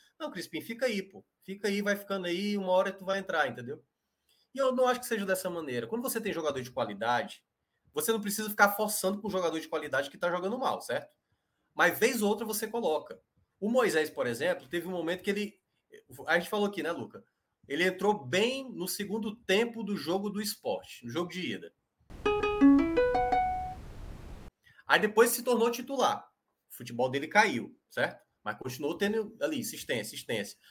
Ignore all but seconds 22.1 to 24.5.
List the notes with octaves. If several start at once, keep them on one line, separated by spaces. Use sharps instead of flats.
G#4
G#4
C#4
E4
B4
F#5
F#5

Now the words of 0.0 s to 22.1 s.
Não, Crispim, fica aí, pô. Fica aí, vai ficando aí, uma hora tu vai entrar, entendeu? E eu não acho que seja dessa maneira. Quando você tem jogador de qualidade, você não precisa ficar forçando com um jogador de qualidade que está jogando mal, certo? Mas vez ou outra você coloca. O Moisés, por exemplo, teve um momento que ele. A gente falou aqui, né, Luca? Ele entrou bem no segundo tempo do jogo do esporte, no jogo de ida.